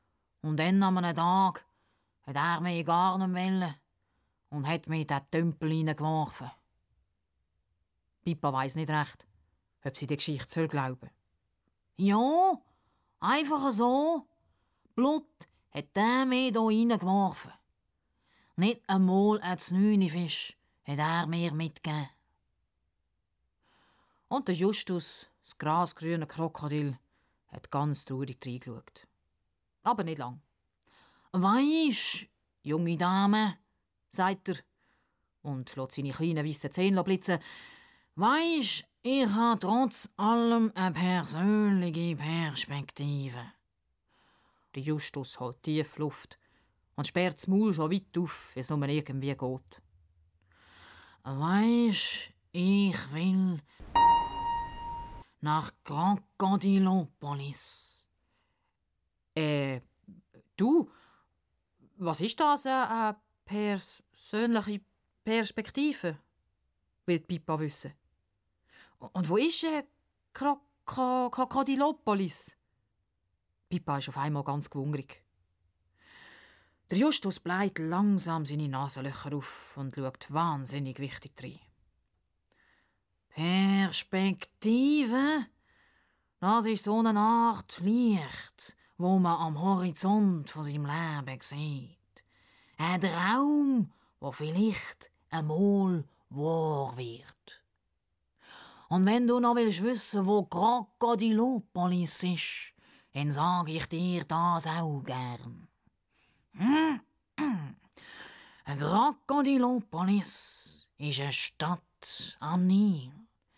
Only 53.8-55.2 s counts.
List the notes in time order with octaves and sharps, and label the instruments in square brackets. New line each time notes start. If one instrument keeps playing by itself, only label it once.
[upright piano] A#5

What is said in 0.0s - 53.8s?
und dann an einem Tag hat er mich gar nicht wollen und hat mich in den Tümpel hineingeworfen. Pippa weiss nicht recht, ob sie die Geschichte soll glauben Ja, einfach so. Blut hat der mir hier reingeworfen. Nicht einmal ein Znünifisch hat er mir mitgegeben. Und der Justus, das grasgrüne Krokodil, hat ganz traurig reingeschaut. Aber nicht lang. Weisst, junge Dame, sagt er und lässt seine kleinen weißen Zähne blitzen, Weisst, ich habe trotz allem eine persönliche Perspektive. Der Justus holt tief Luft und sperrt das Maul so weit auf, wie es nur irgendwie geht. Weisst, ich will